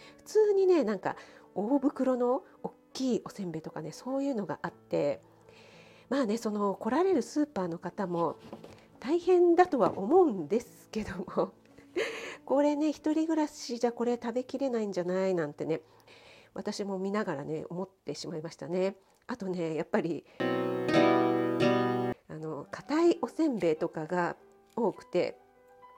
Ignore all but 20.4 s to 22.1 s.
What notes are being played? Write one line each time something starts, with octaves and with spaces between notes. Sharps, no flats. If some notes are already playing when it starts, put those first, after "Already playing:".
Already playing: B2 F#3 C4 E4
D#4
B2 G3 B3 E4
B2 G3 B3